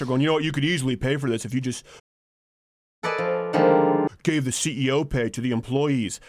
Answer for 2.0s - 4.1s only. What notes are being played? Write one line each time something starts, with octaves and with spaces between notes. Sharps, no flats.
A4 B4 D5 D#5 G#5 A5
F3
D3 D#3 F3 G3 G#3 A#3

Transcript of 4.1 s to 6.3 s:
gave the CEO pay to the employees.